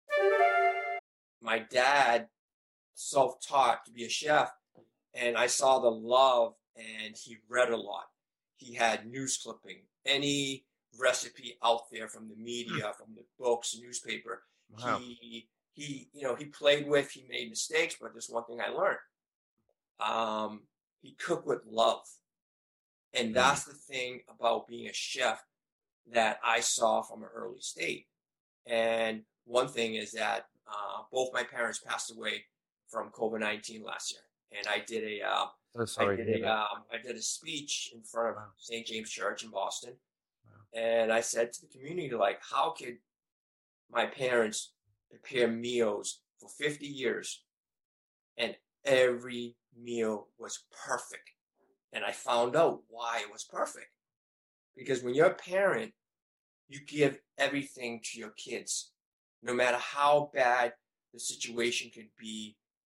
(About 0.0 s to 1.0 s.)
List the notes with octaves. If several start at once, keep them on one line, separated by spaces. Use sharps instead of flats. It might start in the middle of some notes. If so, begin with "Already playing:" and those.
D5
G4
A4
F5